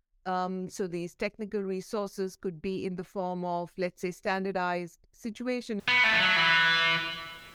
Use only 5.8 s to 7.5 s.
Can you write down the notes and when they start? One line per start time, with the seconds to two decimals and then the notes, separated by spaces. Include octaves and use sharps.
5.88 B3
6.04 A3
6.13 E3
6.20 F#3
6.36 E3